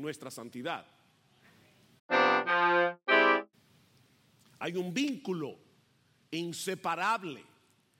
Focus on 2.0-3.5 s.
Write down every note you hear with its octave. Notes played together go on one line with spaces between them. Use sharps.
C3 F3 B3 C4 D4
F3
G#3 C4 E4 G4 D5 E5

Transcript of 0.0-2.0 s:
nuestra santidad.